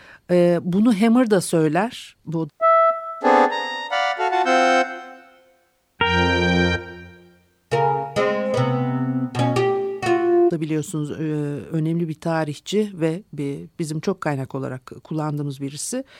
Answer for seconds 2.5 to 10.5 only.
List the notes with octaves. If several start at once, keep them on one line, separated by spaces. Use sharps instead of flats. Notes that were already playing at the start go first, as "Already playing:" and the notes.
E5
B3 C4 D4 G#4 A4
A#5
D5 F5 F#5 B5
F#4 A4 F5
F4 F#4 F#5 A5
C4 F4 F#5 E6 G6
F2 A#4 G5
C#3 A#4
G#3 C4
C3 B3
B2 C#4
G4
F4 F#4